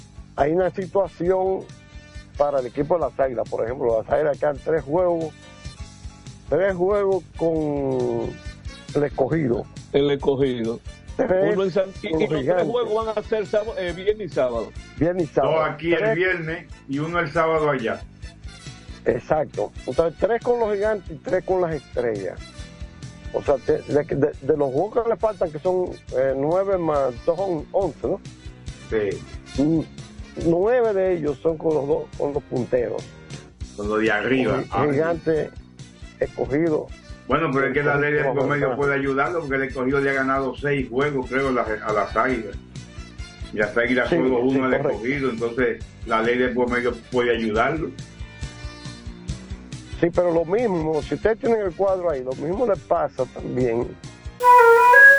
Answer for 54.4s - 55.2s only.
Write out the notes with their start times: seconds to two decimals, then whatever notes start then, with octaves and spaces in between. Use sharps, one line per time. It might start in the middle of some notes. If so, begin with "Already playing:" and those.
54.41 B4
54.59 A#4
54.76 B4
54.93 C#5